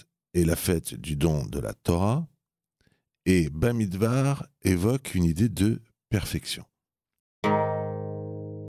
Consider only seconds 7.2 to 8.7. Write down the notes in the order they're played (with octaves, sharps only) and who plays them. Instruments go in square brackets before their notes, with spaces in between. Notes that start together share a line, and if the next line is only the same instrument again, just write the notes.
[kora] G#2 D#3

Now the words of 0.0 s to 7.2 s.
est la fête du don de la Torah, et Bamidbar évoque une idée de perfection.